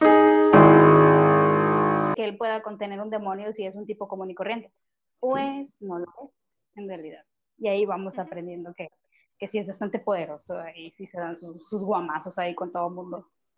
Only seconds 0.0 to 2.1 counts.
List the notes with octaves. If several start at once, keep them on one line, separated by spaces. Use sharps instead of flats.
D#4 G#4
G#1 G#3 E4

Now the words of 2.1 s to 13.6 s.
que él pueda contener un demonio si es un tipo común y corriente? Pues no lo es, en realidad. Y ahí vamos aprendiendo que, que sí es bastante poderoso y sí se dan sus, sus guamazos ahí con todo el mundo.